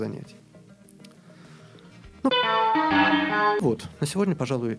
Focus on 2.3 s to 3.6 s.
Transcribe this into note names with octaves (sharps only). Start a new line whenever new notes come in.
B4
A3
D#4
F#2
D#4
G#3